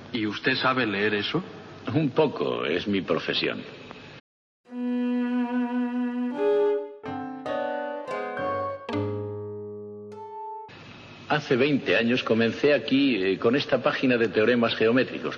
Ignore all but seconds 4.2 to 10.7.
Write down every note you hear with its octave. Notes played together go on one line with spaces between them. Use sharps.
B3
D4 G#4
D3 C4 A4
B3 D4 C#5 D#5
G#3 B3 C5
G1 D3 C#5 G6
G#2 A#3 D4 G#4 A5
A4